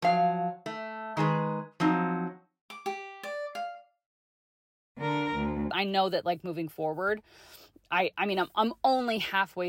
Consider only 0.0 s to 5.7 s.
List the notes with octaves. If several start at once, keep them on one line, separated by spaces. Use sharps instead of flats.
F3 F#3 F5
A3
D#3 G#3 G#4 B4
F3 F#3 C4 D#4
D6
G4
D5
F5
D3 A#4
D2